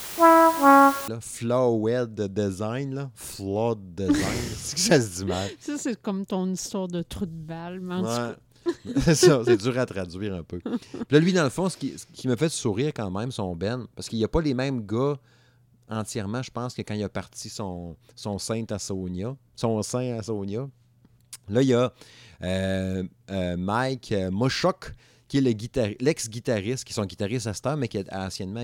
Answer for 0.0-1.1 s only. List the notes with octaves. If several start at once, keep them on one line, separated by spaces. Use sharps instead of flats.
E4
C#4